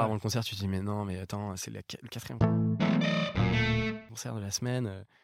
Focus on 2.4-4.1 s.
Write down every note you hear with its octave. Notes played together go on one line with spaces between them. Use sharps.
A2 E3 A3
E3 F#3 G#3 A3 B3
D5 D#5
D1 F#2 A#2
A3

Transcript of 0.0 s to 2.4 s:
avant le concert, tu te dis mais non, mais attends, c'est le qu- le quatrième